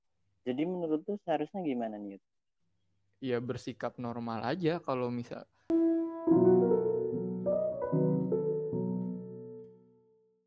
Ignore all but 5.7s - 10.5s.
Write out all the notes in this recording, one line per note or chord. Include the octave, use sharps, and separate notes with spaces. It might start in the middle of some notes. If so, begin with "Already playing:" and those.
Already playing: E4
E4
B2 F#3 F4
F#4
A#4
A4
B2 F#3
D5
D#5
C#5
B4
C3 D#3 F#3
A4
B2 F#3